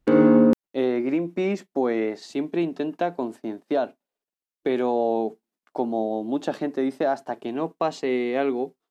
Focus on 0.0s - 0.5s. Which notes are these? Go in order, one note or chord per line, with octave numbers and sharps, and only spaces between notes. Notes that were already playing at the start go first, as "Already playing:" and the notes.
D#3 A#3 D4 G#4 C5